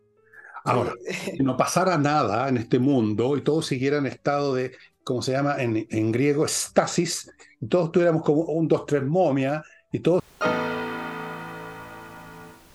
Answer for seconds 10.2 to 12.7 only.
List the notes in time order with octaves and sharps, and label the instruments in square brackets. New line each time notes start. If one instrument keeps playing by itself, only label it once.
[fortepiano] A1 B3 A4 D#5 F6